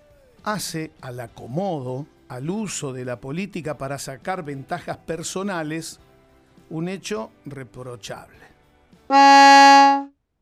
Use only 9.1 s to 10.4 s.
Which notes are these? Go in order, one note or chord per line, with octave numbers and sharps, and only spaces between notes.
C#4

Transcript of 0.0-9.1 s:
hace al acomodo, al uso de la política para sacar ventajas personales, un hecho reprochable.